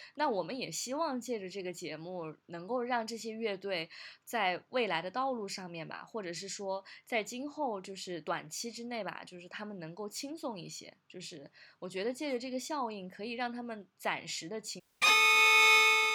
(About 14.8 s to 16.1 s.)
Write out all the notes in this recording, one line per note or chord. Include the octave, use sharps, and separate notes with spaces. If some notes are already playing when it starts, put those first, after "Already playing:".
A4 D#6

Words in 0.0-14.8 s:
那我们也希望借着这个节目，能够让这些乐队在未来的道路上面吧，或者是说在今后就是短期之内吧，就是他们能够轻松一些。就是我觉得借着这个效应，可以让他们暂时的轻。